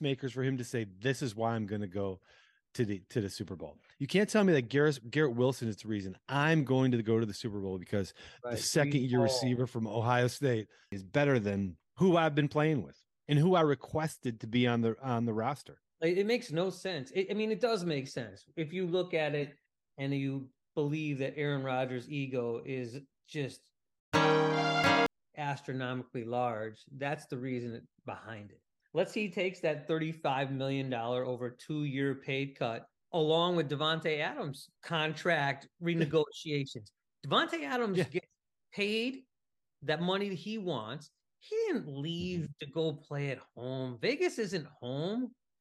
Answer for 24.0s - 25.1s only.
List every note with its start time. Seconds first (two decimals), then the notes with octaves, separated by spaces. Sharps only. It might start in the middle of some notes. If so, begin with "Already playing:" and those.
24.13 D#3 G3 C#4 G5
24.49 F5
24.84 D#3 G3 C#4